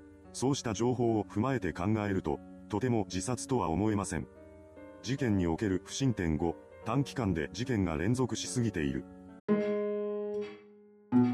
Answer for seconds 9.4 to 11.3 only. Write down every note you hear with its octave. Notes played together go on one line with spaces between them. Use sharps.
G#3
B2